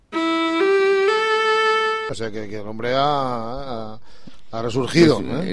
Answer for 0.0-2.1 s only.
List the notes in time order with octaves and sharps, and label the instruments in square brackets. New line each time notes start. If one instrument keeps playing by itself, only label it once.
[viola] E4
G4
A4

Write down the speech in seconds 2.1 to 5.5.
O sea, que, que el hombre ha, ha, ha resurgido, es, ¿eh?